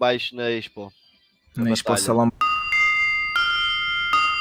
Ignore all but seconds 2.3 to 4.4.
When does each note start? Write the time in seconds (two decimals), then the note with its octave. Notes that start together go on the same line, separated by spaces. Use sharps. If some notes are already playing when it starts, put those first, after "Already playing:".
2.41 D#6
2.72 C7
3.36 F6
4.13 D#6